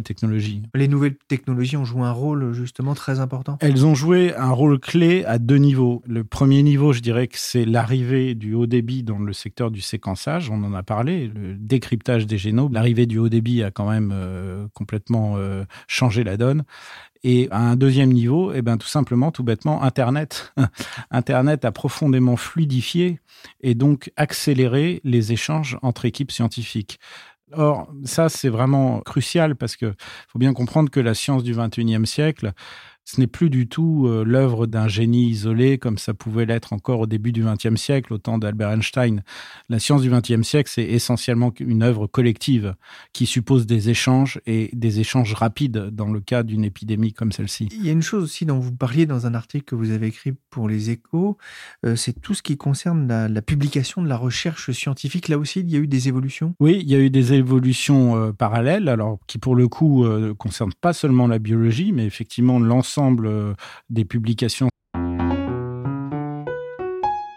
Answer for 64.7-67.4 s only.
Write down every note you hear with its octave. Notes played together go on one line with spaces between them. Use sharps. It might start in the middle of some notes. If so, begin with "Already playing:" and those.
F2
F2
C#4
B2
C#3
D3
B4
F#4
G#5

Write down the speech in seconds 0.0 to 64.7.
technologies. Les nouvelles technologies ont joué un rôle justement très important Elles ont joué un rôle clé à deux niveaux. Le premier niveau, je dirais que c'est l'arrivée du haut débit dans le secteur du séquençage, on en a parlé, le décryptage des génomes. L'arrivée du haut débit a quand même euh, complètement euh, changé la donne. Et à un deuxième niveau, eh ben, tout simplement, tout bêtement, Internet. Internet a profondément fluidifié et donc accéléré les échanges entre équipes scientifiques. Or, ça, c'est vraiment crucial parce que faut bien comprendre que la science du 21e siècle, ce n'est plus du tout euh, l'œuvre d'un génie isolé comme ça pouvait l'être encore au début du XXe siècle, au temps d'Albert Einstein. La science du XXe siècle, c'est essentiellement une œuvre collective qui suppose des échanges et des échanges rapides dans le cas d'une épidémie comme celle-ci. Il y a une chose aussi dont vous parliez dans un article que vous avez écrit pour les échos, euh, c'est tout ce qui concerne la, la, publication de la recherche scientifique. Là aussi, il y a eu des évolutions? Oui, il y a eu des évolutions euh, parallèles, alors qui pour le coup ne concernent pas seulement la biologie, mais effectivement l'ensemble euh, des publications